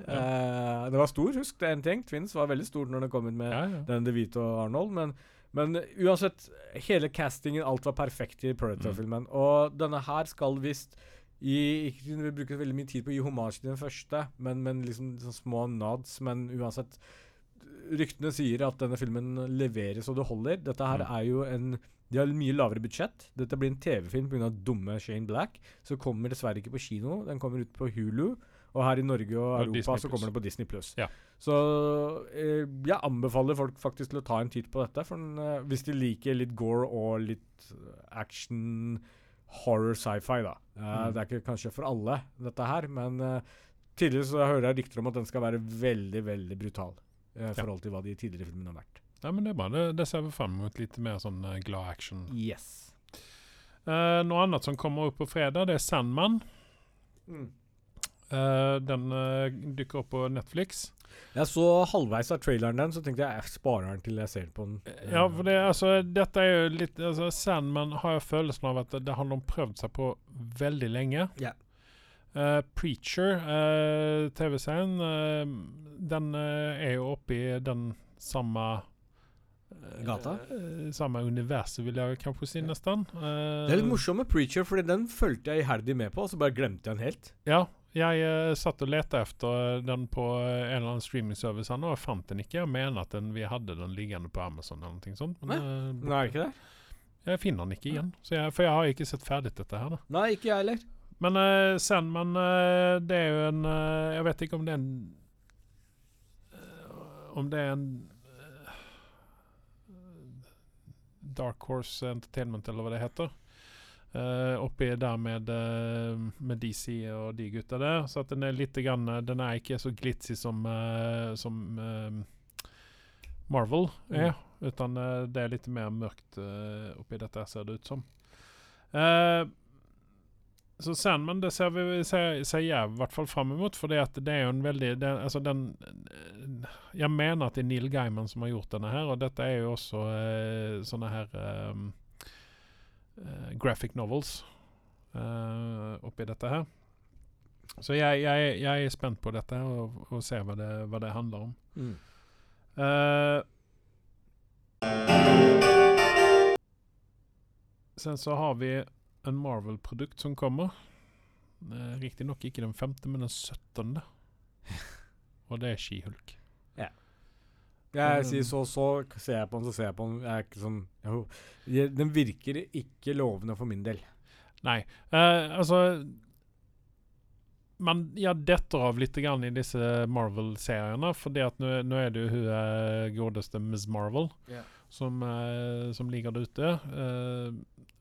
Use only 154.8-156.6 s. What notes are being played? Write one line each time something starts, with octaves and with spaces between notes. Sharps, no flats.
A2
F2 A2 C#3 F3 C4 D4
A2 C3 D#3
G4 C#5 D5 F#5 G#5
F4 A4 D5 D#5
F4 G4 A#4